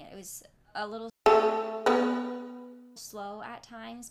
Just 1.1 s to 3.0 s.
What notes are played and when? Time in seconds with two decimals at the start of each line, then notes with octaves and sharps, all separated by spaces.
1.26 A3 A4
1.86 B3 B4